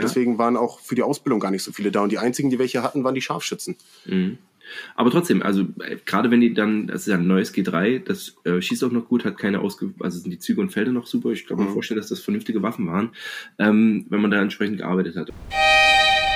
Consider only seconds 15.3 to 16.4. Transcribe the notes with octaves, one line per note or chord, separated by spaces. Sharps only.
D#5 G5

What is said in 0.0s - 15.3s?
deswegen waren auch für die Ausbildung gar nicht so viele da. Und die einzigen, die welche hatten, waren die Scharfschützen. Mhm. Aber trotzdem, also äh, gerade wenn die dann, das ist ja ein neues G3, das äh, schießt auch noch gut, hat keine ausge, also sind die Züge und Felder noch super. Ich kann mir mhm. vorstellen, dass das vernünftige Waffen waren, ähm, wenn man da entsprechend gearbeitet hat.